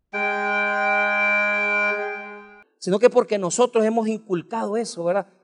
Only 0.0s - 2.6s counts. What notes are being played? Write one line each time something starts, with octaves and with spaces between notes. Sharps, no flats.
G#3 G5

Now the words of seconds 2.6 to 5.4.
sino que porque nosotros hemos inculcado eso, ¿verdad?